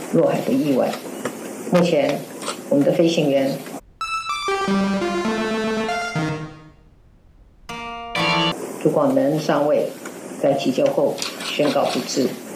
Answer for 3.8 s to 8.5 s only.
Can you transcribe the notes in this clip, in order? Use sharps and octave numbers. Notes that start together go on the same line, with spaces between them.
E6
D6
G4
G3
F4
A3
F5
D#3
A#3
E3 F3 A3 B3 E4 D5 C#6 F6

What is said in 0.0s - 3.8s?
落海的意外，目前我们的飞行员